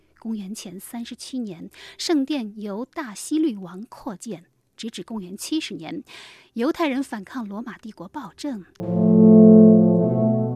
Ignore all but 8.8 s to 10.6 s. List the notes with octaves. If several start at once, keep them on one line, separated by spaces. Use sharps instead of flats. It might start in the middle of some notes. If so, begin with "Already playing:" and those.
Already playing: A2 F3
A3
B2 A3